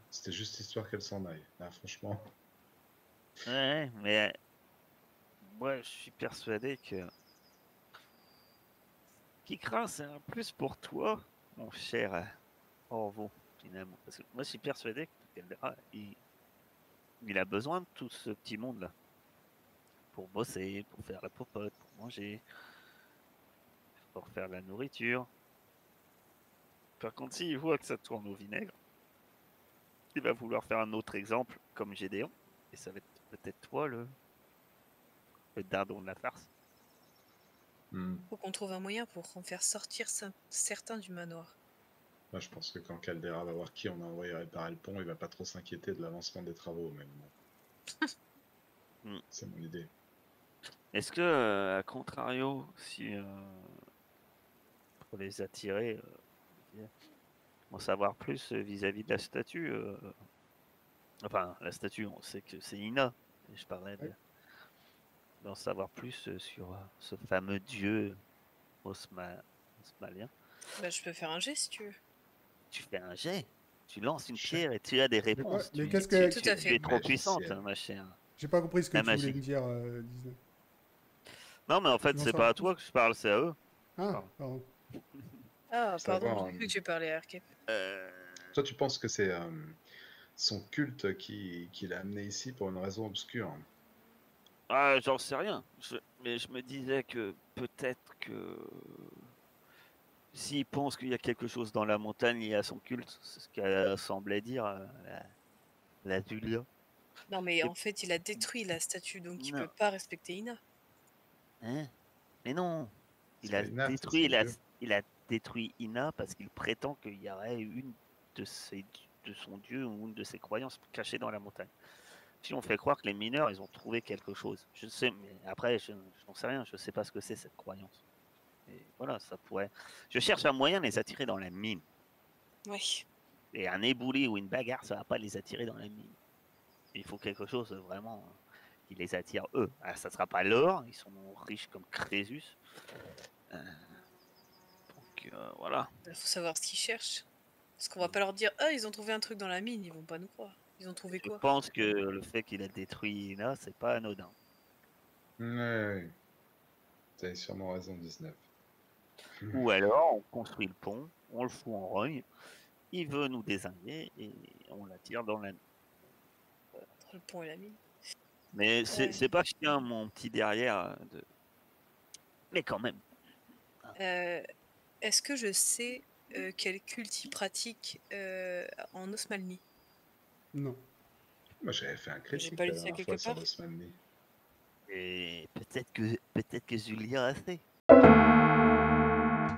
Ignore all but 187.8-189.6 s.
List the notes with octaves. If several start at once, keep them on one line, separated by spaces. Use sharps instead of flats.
C4 C#4 B4 E5
D#2 A3